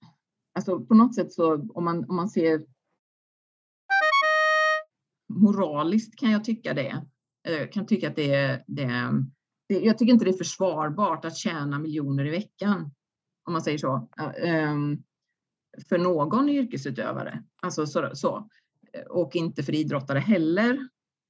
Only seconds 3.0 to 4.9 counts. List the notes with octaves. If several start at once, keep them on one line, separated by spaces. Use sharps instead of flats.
G5
D#5
C#6
D#5